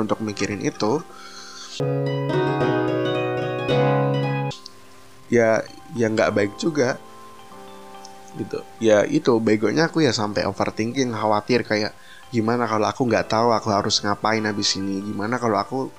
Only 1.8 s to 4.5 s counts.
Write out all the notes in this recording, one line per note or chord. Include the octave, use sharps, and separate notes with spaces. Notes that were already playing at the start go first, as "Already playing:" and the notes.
Already playing: C#3 B3 G#5
B5
D#4 F#4
G#4
B2 B3 D#4
C#5
F#5
D#5
C#5 D#5
G#5
C#3 G#3 B3 F#5
B5
G#5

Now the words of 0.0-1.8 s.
untuk mikirin itu